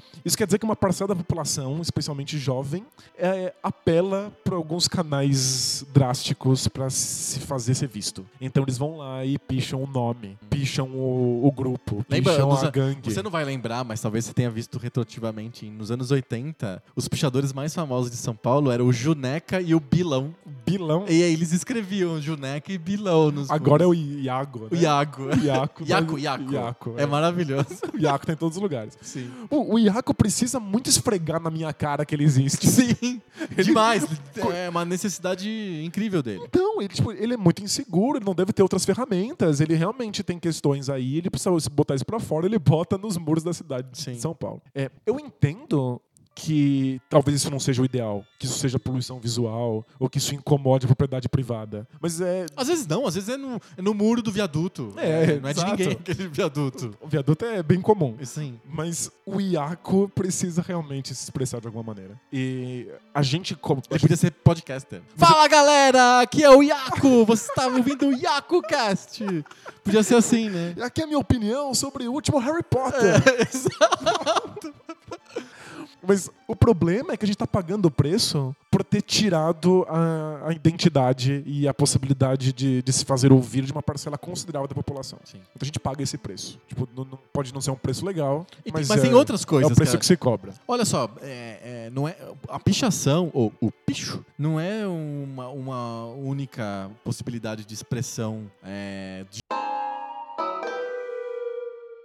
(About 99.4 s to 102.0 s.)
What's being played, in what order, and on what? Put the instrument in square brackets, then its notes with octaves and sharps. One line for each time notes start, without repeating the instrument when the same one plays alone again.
[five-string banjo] C4 D4 C5 [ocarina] G#5 [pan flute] A#5
[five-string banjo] F#3 E4 [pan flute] D#6 [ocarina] E6
[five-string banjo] G4 G5 [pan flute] A#4 [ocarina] B4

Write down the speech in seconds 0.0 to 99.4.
Isso quer dizer que uma parcela da população, especialmente jovem, é, apela para alguns canais drásticos para se fazer ser visto. Então eles vão lá e picham o nome, picham o, o grupo, Lembra, picham nos a an- gangue. Você não vai lembrar, mas talvez você tenha visto retroativamente. Nos anos 80, os pichadores mais famosos de São Paulo eram o Juneca e o Bilão. Bilão. E aí eles escreviam Juneca e Bilão nos Agora é o Iago. o Né? Iago. O Iaco. Iaco, tá- Iaco. Iaco, É maravilhoso. O Iaco tá em todos os lugares. Sim. O, o Iaco precisa muito esfregar na minha cara que ele existe. Sim. Demais. É uma necessidade incrível dele. Então, ele, tipo, ele é muito inseguro, ele não deve ter outras ferramentas, ele realmente tem questões aí, ele precisa botar isso pra fora, ele bota nos muros da cidade de Sim. São Paulo. É, eu entendo que talvez isso não seja o ideal, que isso seja poluição visual, ou que isso incomode a propriedade privada. Mas é. Às vezes não, às vezes é no, é no muro do viaduto. É, não é de ninguém aquele viaduto. O viaduto é bem comum. Sim. Mas o Iaco precisa realmente se expressar de alguma maneira. E a gente. como- Ele podia ser podcaster. Fala galera, aqui é o Iaco. Você está ouvindo o Iaco Cast. Podia ser assim, né? Aqui é a minha opinião sobre o último Harry Potter. É, exato. Mas o problema é que a gente tá pagando o preço por ter tirado a, a identidade e a possibilidade de, de se fazer ouvir de uma parcela considerável da população. Sim. Então a gente paga esse preço. Tipo, não- não- pode não ser um preço legal, E mas, mas é, tem outras coisas, É o preço cara. que se cobra. Olha só, é, é, não é, a pichação, ou o picho, não é uma, uma única possibilidade de expressão é, de